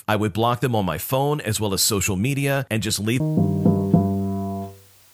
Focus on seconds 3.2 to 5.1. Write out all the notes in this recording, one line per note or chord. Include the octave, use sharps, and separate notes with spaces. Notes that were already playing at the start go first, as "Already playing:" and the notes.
Already playing: D#3
G2
G2
G2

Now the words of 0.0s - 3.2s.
I would block them on my phone as well as social media and just leave